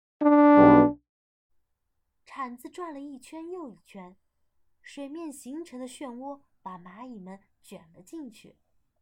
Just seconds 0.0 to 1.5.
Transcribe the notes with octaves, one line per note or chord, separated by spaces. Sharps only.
D4
B1 B2 G3 B3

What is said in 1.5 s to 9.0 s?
铲子转了一圈又一圈，水面形成的漩涡把蚂蚁们卷了进去，